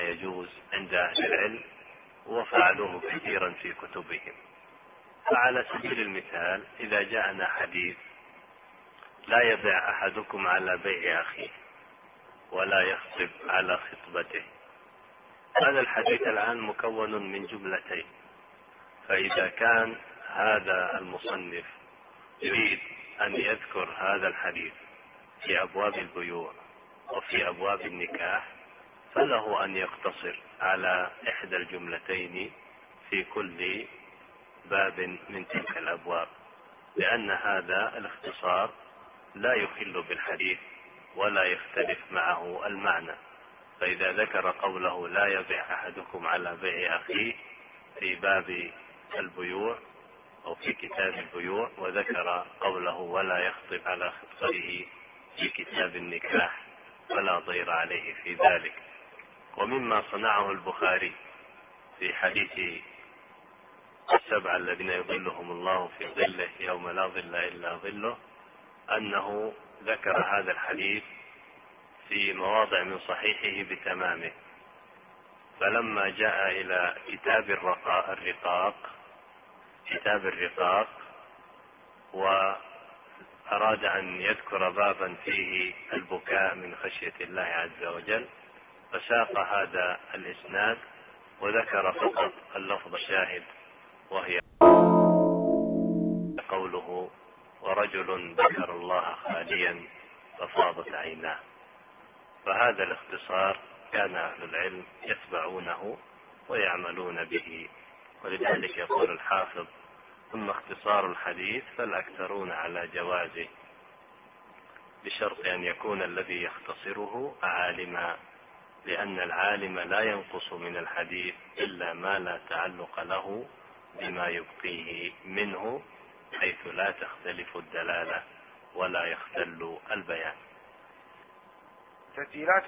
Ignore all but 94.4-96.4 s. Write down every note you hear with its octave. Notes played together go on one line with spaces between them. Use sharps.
F3 A3 C#4 D#4 E4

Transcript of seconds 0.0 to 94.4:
يجوز عند أهل العلم وفعلوه كثيرا في كتبهم. فعلى سبيل المثال إذا جاءنا حديث لا يبع أحدكم على بيع أخيه ولا يخطب على خطبته. هذا الحديث الآن مكون من جملتين. فإذا كان هذا المصنف يريد أن يذكر هذا الحديث في أبواب البيوع وفي أبواب النكاح فله أن يقتصر على إحدى الجملتين في كل باب من تلك الأبواب لأن هذا الاختصار لا يخل بالحديث ولا يختلف معه المعنى. فإذا ذكر قوله لا يبيع أحدكم على بيع أخيه في باب البيوع أو في كتاب البيوع وذكر قوله ولا يخطب على خطبته في كتاب النكاح فلا ضير عليه في ذلك. ومما صنعه البخاري في حديث السبعة الذين يظلهم الله في ظله يوم لا ظل إلا ظله أنه ذكر هذا الحديث في مواضع من صحيحه بتمامه. فلما جاء إلى كتاب الرقاق كتاب الرقاق وأراد أن يذكر بابا فيه البكاء من خشية الله عز وجل فساق هذا الإسناد وذكر فقط اللفظ الشاهد وهي